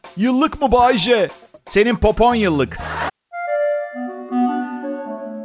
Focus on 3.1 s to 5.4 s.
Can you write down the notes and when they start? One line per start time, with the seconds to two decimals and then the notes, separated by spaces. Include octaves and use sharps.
3.33 F5
3.47 D5
3.95 B3
4.08 F#4
4.31 B3
4.48 D4
4.84 C#5
5.06 A3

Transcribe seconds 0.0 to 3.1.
Yıllık mı Bayce? Senin popon yıllık.